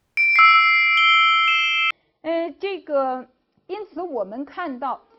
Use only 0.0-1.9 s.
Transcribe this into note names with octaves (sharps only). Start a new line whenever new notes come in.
D7
E6 C7
G7
E7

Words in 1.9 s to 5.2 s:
呃，这个因此我们看到